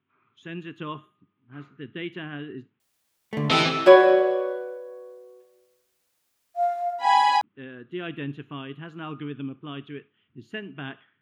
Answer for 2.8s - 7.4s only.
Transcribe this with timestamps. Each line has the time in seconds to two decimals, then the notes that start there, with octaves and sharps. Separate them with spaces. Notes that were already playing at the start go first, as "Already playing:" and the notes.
3.33 D3 A3
3.50 E3 C4 E4 G4 A4 D#5 E5
3.86 F#4 B4 C#5 D5
6.56 F5
7.02 G5 G#5 B5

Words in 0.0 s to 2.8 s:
sends it off. Has, the data has,